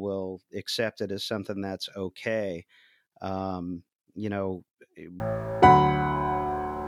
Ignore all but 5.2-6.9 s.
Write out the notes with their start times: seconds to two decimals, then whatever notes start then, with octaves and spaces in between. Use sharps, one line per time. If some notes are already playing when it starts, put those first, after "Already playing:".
Already playing: A1 A2
5.62 D2 D3 F#3 F#5 B5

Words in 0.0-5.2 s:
will accept it as something that's okay. Um, you know, eh,